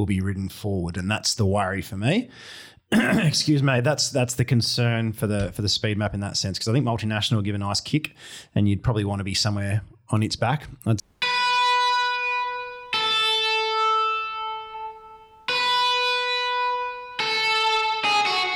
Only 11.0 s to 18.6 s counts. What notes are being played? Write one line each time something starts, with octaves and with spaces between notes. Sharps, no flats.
B4
A4
B4
A4
G#4
F#4